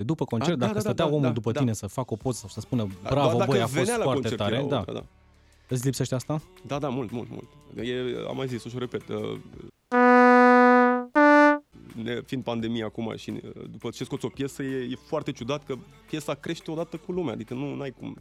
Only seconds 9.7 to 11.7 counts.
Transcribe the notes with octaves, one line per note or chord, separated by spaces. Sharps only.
B3
D4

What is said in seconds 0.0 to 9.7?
După concert, A, da, dacă da, da, stătea da, omul da, după da. tine să facă o poză sau să spună Doar bravo, dacă băi, a fost venea la foarte concert, tare. era Da. ultra, da. Îți lipsește asta? Da, da, mult, mult, mult. E, am mai zis, o și o repet, uh,